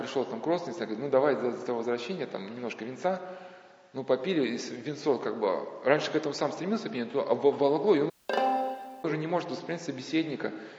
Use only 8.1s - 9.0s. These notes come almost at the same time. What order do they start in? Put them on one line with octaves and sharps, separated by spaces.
C5 D5 C4